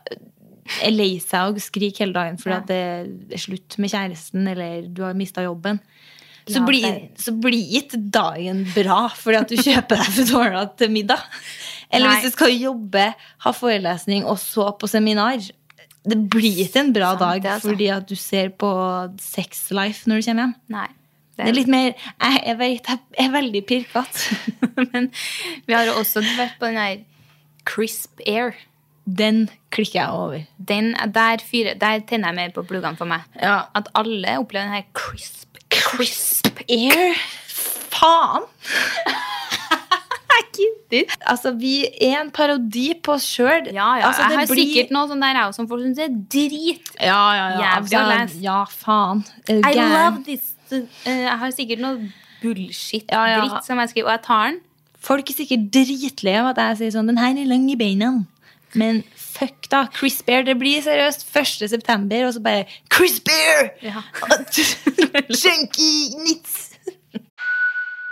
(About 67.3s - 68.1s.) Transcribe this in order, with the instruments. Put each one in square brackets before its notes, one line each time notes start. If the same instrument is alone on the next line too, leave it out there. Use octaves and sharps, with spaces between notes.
[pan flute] F#6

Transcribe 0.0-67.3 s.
er lei seg og skriker hele dagen fordi Ja. det er slutt med kjæresten, eller du har mista jobben, så blir, så blir ikke dagen bra fordi at du kjøper deg Foodora til middag. Eller Nei. hvis du skal jobbe, ha forelesning og så på seminar. Det blir ikke en bra Sant, dag fordi at du ser på Sex Life når du kommer hjem. Nei. Det er litt mer Jeg, jeg, vet, jeg er veldig pirkete. Men vi har også vært på den der Crisp Air. Den klikker jeg over. Den, der, fyrer, der tenner jeg mer på pluggene for meg. Ja. At alle opplever den her crisp, crisp Air? faen! Jeg gidder. Altså, vi er en parodi på oss sjøl. Ja, ja. Altså, jeg har blir- sikkert noe sånn der jeg som folk syns er drit. Ja, ja, ja. Lese. ja, faen. I love this. Eh, jeg har sikkert noe bullshit-dritt Ja, ja. som jeg skriver, og jeg tar den. Folk er sikkert dritlei av at jeg sier sånn Den her er lang i beina. Men fuck, da. Chris Bear. Det blir seriøst 1. september, og så bare Chris Bear! Ja. Chunky nits!